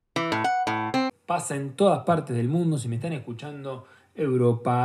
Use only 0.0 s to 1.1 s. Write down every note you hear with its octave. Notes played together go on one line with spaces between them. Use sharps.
E3
A2
F#5
A2
C4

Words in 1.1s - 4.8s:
pasa en todas partes del mundo, si me están escuchando, Europa,